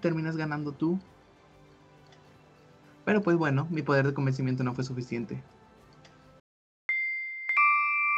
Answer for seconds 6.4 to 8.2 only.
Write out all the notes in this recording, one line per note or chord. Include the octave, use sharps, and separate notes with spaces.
C7
C7
D6 D7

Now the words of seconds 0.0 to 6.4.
terminas ganando tú. Pero pues bueno, mi poder de convencimiento no fue suficiente.